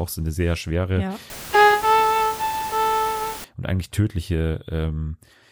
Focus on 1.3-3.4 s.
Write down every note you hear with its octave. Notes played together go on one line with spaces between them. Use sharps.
G#4
A4
A5
A4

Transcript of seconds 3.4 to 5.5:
und eigentlich tödliche ähm,